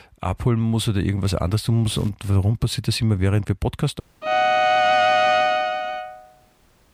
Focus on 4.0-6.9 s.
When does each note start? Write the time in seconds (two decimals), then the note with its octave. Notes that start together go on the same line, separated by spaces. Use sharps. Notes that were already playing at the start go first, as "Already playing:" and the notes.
4.24 D#5 F#5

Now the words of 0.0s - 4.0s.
abholen muss oder irgendwas anderes tun muss und warum passiert das immer, während wir Podcast